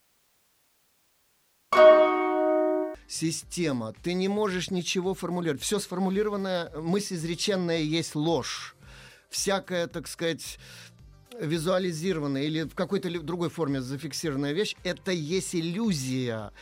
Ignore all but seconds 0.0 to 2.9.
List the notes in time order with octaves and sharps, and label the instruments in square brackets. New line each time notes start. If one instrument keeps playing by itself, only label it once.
[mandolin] D#4 F#4 C#6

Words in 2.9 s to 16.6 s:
система. Ты не можешь ничего формулировать. Все сформулированное, мысль изреченная есть ложь. Всякая, так сказать, визуализированная или в какой-то другой форме зафиксированная вещь, это есть иллюзия.